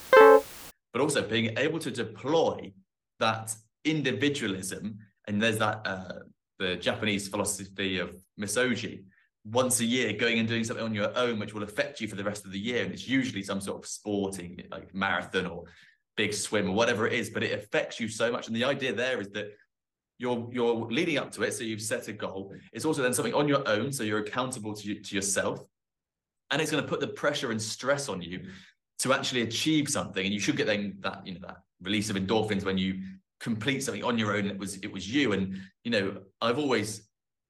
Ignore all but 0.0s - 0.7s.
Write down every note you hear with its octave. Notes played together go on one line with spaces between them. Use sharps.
C#4 A4 C5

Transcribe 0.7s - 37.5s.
But also being able to deploy that individualism, and there's that uh, the Japanese philosophy of misogi, once a year going and doing something on your own which will affect you for the rest of the year and it's usually some sort of sporting like marathon or big swim or whatever it is but it affects you so much. And the idea there is that you're you're leading up to it so you've set a goal. It's also then something on your own so you're accountable to, to yourself. And it's going to put the pressure and stress on you to actually achieve something. And you should get then that you know that release of endorphins when you complete something on your own it was it was you and you know i've always